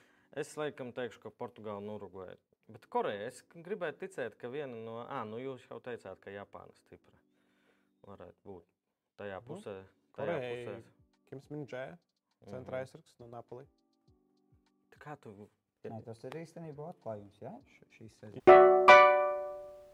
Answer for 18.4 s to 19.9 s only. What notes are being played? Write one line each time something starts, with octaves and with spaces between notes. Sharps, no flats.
F#4 D5 E5
D5 F#5 B5 D6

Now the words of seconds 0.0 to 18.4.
Es laikam teikšu, ka Portugāla un Urugvaja. Bet Koreja, es gribētu ticēt, ka viena no, ah, nu jūs jau teicāt, ka Japāna stipra. Varētu būt tajā pusē. Tajā Koreja, pusē. Kims Minģē, centra aizsargs no Napoli. Kā tu, Nē, tas ir īstenībā atklājums jā, š- šīs sezonas.